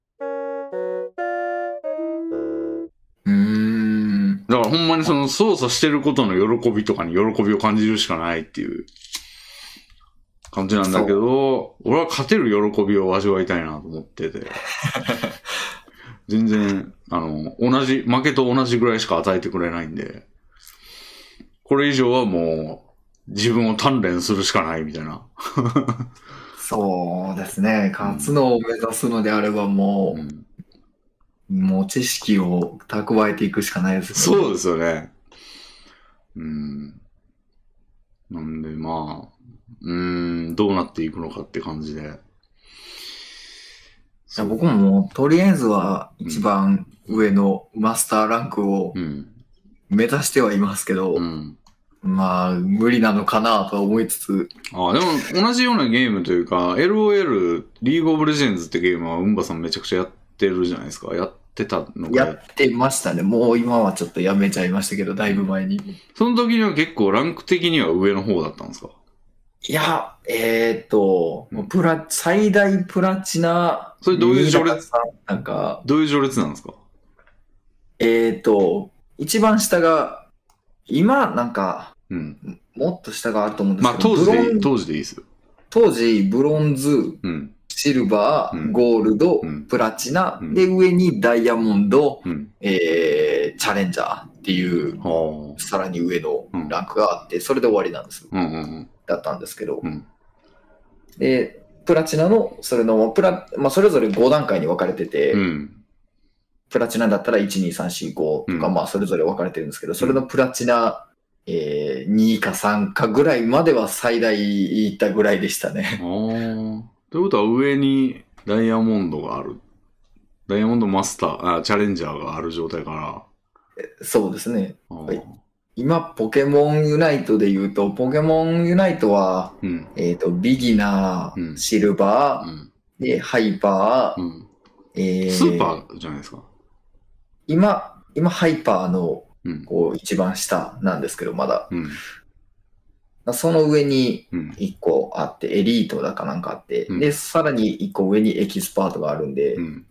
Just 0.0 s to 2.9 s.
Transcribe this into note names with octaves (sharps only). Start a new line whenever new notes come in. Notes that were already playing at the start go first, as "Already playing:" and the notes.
C#4 A#4
F#3 B4
F4 D5
D#4 C#5
E4
D2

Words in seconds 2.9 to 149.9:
うーん。だからほんまにその操作してることの喜びとかに喜びを感じるしかないっていう感じなんだけど、俺は勝てる喜びを味わいたいなと思ってて。全然、あの、同じ、負けと同じぐらいしか与えてくれないんで、これ以上はもう自分を鍛錬するしかないみたいな。そうですね。勝つのを目指すのであればもうんう、もう知識を蓄えていくしかないですそうね。ですよね。うん。なんで、まあ、うん、どうなっていくのかって感じで。いや僕ももうとりあえずは一番上のマスターランクをうん。目指してはいますけど、うん。まあ、無理なのかなとは思いつつ、あでも、同じようなゲームというか、LOL、リーグオブレジェンズってゲームは、うんばさんめちゃくちゃやってるじゃないですか。やってたのか。やってましたね。もう今はちょっとやめちゃいましたけど、だいぶ前に。その時には結構ランク的には上の方だったんですか？いや、えーっと、もうプラ、最大プラチナ。それどういう序列？なんか、どういう序列なんですか？えーっと、一番下が、今、なんか、うん。もっと下があると思うんですまあけど、当時で当時でいいですよ。当時、ブロンズ、うん。シルバー、うんゴールド、うんプラチナ、うんで、上にダイヤモンド、うん。えー、チャレンジャーっていう、はさらに上のランクがあって、それで終わりなんです。だったんですけど、うん。で、プラチナの、それの、プラ、まあ、それぞれ5段階に分かれてて、うん。プラチナだったら1、2、3、4、5とか、うんまあ、それぞれ分かれてるんですけど、それのプラチナ、えー、2か3かぐらいまでは最大いったぐらいでしたね。ということは上にダイヤモンドがある。ダイヤモンドマスター、あチャレンジャーがある状態かそうですね。はい今、ポケモンユナイトで言うと、ポケモンユナイトは、うん。えっ、と、ビギナー、うんシルバうん。ー、で、ハイパー、うん。えースーパーじゃないですか？今、今、ハイパーの、うん。こう、一番下なんですけど、まだ。うん。その上にうん。一個あって、エリートだかなんかあって、うんで、さらに一個上にエキスパートがあるんで、うん。